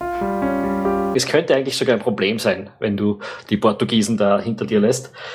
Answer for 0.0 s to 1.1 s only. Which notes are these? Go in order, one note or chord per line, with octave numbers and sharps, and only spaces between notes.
F4
G3
C#4
G3
F4 G4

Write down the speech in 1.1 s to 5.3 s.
Es könnte eigentlich sogar ein Problem sein, wenn du die Portugiesen da hinter dir lässt.